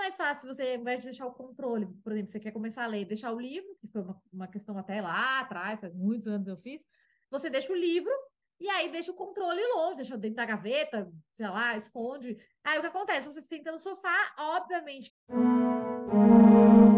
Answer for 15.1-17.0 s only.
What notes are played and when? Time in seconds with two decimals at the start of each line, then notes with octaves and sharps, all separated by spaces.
15.31 A3 B3
16.09 G#3 A#3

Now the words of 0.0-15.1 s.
mais fácil você, ao invés de deixar o controle, por exemplo, você quer começar a ler, deixar o livro, que foi uma, uma questão até lá atrás, faz muitos anos eu fiz, você deixa o livro e aí deixa o controle longe, deixa dentro da gaveta, sei lá, esconde. Aí o que acontece? Você senta no sofá, obviamente